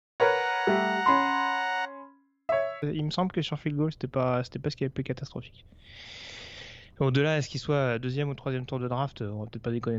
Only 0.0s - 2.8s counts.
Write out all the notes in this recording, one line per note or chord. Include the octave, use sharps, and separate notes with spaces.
A#4 B4 C#5 F#5 A#5
G3 A3
C#4 B5 C6
C#5 E5